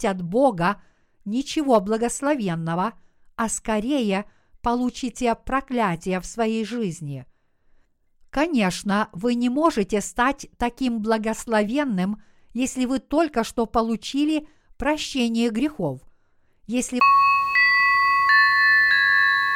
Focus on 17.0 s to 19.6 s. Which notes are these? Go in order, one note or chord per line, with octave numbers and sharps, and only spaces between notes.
C#6
B6
A6
G#6